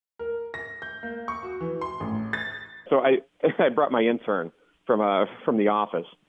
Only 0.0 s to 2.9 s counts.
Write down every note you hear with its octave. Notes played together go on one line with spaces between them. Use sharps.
A#4
A#6
G6
A#3
C#6
F#4
E3
C6
A1
A6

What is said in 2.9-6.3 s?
So I I brought my intern from uh from the office.